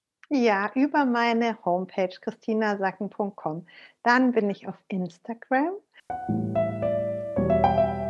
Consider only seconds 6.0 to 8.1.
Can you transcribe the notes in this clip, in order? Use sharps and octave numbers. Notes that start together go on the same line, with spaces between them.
F#5
A2 E3 G3
E5
D5
E2 B2 G3 C#5
E5
G5
E5